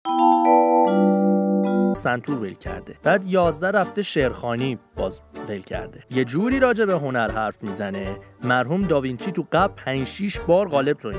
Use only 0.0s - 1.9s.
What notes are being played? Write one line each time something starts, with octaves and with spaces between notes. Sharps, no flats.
B3 E4 G5 B5
F5 A5
F5 A5
B4 D5
G3 D4 F4
G3 B3 F4